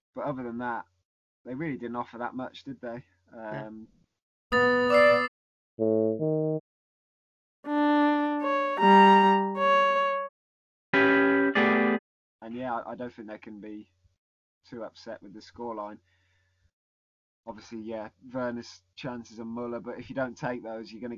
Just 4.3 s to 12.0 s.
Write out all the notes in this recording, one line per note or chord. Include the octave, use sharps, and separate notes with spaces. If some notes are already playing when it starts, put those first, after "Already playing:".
B3 D#6 A6
D5 D6 E6 C7
A2
D#3
D4
C#5
G3 A#5
C#5
C#4 G4 B4
A3 B3 G4 G#4 D5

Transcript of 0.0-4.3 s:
But other than that, they really didn't offer that much, did they? Um,